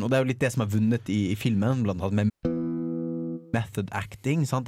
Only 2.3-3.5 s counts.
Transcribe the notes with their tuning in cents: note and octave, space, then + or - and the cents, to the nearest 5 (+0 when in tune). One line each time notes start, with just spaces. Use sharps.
E3 +10 B3 +10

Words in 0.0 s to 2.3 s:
Og det er jo litt det som er vunnet i, i filmen, blant annet med